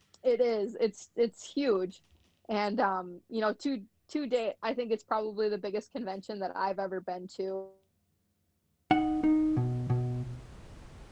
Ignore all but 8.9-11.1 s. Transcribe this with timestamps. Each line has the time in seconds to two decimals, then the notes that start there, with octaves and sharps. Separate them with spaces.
8.91 D#4 F#5
9.24 D#4
9.57 B2
9.90 B2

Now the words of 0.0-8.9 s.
It is. It's it's huge. And um, you know, to to date, I think it's probably the biggest convention that I've ever been to.